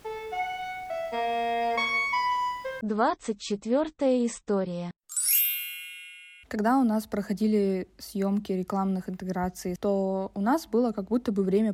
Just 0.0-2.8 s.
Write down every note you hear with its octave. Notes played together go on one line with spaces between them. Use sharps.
A4
F#5
E5
A#3
C#6
B5
C5